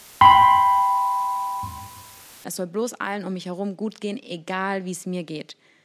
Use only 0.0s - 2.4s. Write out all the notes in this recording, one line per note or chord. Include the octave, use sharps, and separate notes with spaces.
G5 B5 C6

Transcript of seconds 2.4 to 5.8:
Es soll bloß allen um mich herum gut gehen, egal wie es mir geht.